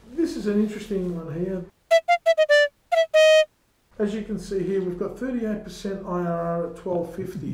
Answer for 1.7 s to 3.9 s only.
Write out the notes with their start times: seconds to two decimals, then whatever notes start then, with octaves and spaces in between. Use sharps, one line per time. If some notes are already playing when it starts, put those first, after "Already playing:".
1.91 E5
2.08 F5
2.26 E5
2.38 D#5
2.49 D5
2.92 F5
2.96 E5
3.14 D#5